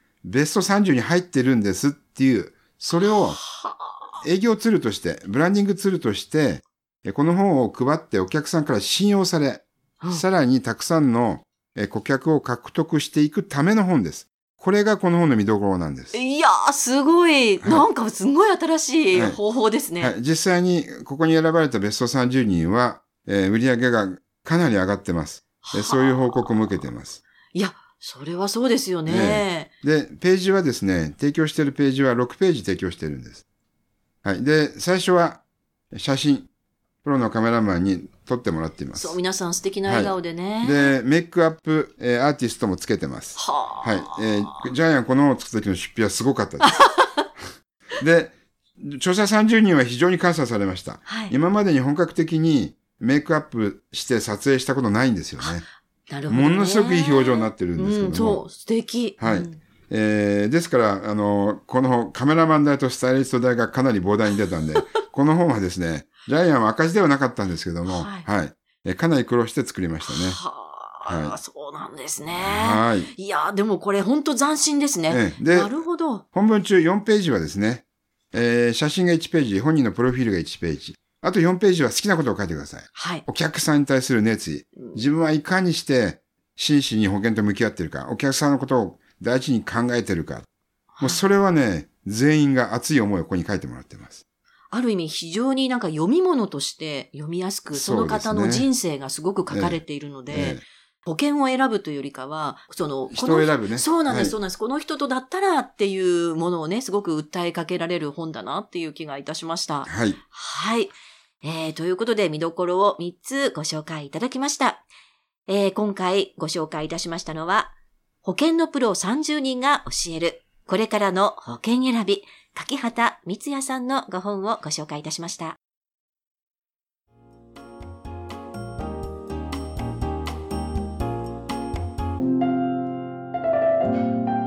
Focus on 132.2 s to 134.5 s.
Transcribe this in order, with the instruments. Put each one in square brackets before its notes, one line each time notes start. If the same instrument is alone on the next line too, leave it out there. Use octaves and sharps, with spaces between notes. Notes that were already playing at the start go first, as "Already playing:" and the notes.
Already playing: [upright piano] C3 F3 C4
F5
F5
E5
D5
E5
A#2 G3 C4 F5
G5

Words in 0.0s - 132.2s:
ベスト30に入ってるんですっていう、それをは 営業ツールとして、ブランディングツールとして、えーこの本を配ってお客さんから信用され、うんさらにたくさんのえー顧客を獲得していくための本です。これがこの本の見どころなんです。いやー、すごい、はいなんかすごい新しいはい方法ですね。はい、実際にここに選ばれたベスト30人は、えー売上が かなり上がってます。えーそういう報告も受けてます。いや、それはそうですよね。で、ページはですね、提供しているページは6ページ提供しているんです。はい。で、最初は写真、プロのカメラマンに撮ってもらっていますそう、。皆さん素敵な笑顔でね。で、メイクアップ、えーアーティストもつけてます。はあ。はい。えージャイアンこの本を作った時の出費はすごかったです。で、著者30人は非常に感謝されました。はい。今までに本格的にメイクアップして撮影したことないんですよね。なるほど、ね。ものすごくいい表情になってるんですけどもうん、そう、素敵。はいうんえーですから、あの、このカメラマン代とスタイリスト代がかなり膨大に出たんで、この本はですね、ジャイアンは赤字ではなかったんですけども、はいはい。えーかなり苦労して作りましたね。はいそうなんですね。はい。いや、でもこれ本当斬新ですね。ええでなるほど。本文中4ページはですね、えー写真が1ページ、本人のプロフィールが1ページ。あと4ページは好きなことを書いてください。はい。お客さんに対する熱意。自分はいかにして真摯に保険と向き合っているか。お客さんのことを大事に考えてるか。もうそれはね、全員が熱い思いをここに書いてもらってます。ある意味非常になんか読み物として読みやすく、その方の人生がすごく書かれているので、ええ保険を選ぶというよりかは、その、こ人のを選ぶね。そうなんです、はいそうなんです。この人とだったらっていうものをね、すごく訴えかけられる本だなっていう気がいたしました。はい。はい。えー、ということで見どころを3つご紹介いただきました。えー、今回ご紹介いたしましたのは、保険のプロ30人が教える、これからの保険選び、柿畑光也さんのご本をご紹介いたしました。